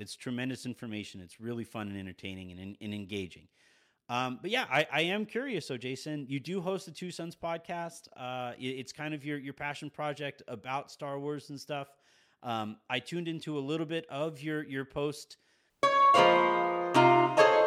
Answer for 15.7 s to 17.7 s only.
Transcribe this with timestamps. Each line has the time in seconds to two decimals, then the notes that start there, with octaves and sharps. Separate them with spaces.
15.83 C#5
16.14 F3 G#3 A#3 B4 C5 F5
16.94 C3 D#4 F4 F5
17.37 G#4 A4 C5 C#5 D#5 A5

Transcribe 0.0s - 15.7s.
It's tremendous information. It's really fun and entertaining and, and engaging. Um, but yeah, I, I am curious. So, Jason, you do host the Two Sons podcast. Uh, it, it's kind of your your passion project about Star Wars and stuff. Um, I tuned into a little bit of your your post